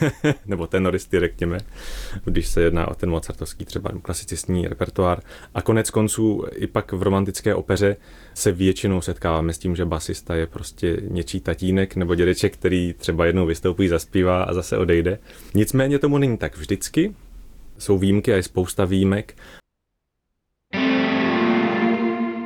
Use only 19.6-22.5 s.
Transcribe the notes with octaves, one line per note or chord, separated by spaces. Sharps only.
G3 A3 C4
A#3 F4